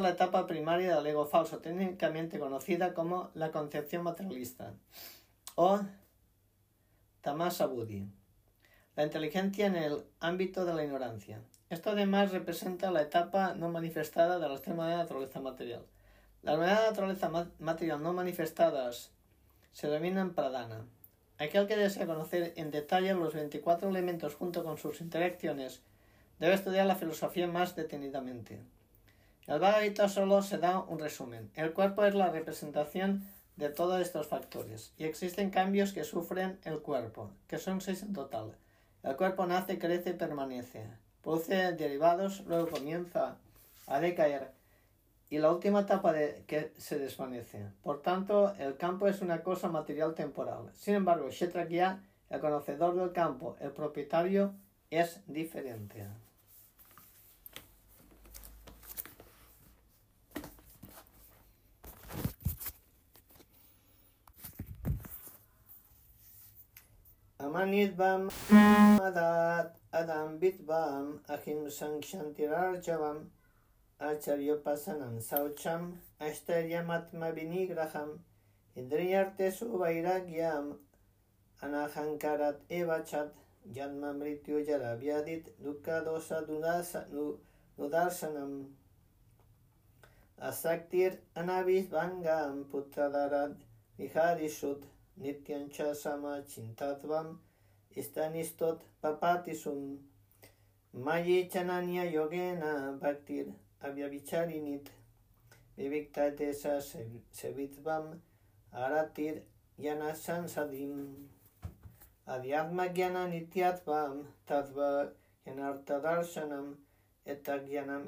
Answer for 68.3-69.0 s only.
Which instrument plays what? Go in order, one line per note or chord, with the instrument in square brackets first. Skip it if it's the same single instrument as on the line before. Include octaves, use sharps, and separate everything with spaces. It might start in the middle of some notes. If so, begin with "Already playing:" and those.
[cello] G#3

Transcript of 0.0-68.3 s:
la etapa primaria del ego falso, técnicamente conocida como la concepción materialista o tamasa buddhi, la inteligencia en el ámbito de la ignorancia. Esto además representa la etapa no manifestada de temas de naturaleza material. Las de naturaleza material no manifestadas se denominan pradana. Aquel que desea conocer en detalle los 24 elementos junto con sus interacciones debe estudiar la filosofía más detenidamente. En el Bhagavad solo se da un resumen. El cuerpo es la representación de todos estos factores y existen cambios que sufren el cuerpo, que son seis en total. El cuerpo nace, crece y permanece produce derivados, luego comienza a decaer y la última etapa de que se desvanece. Por tanto, el campo es una cosa material temporal. Sin embargo, Kshetrakia, el conocedor del campo, el propietario, es diferente. Amanidvam